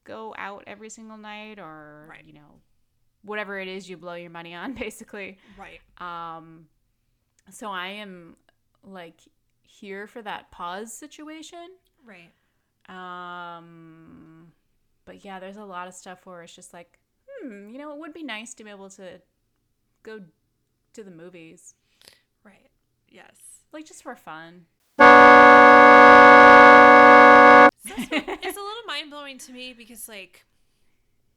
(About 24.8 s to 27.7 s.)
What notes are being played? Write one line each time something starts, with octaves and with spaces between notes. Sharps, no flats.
B3 D4 C#5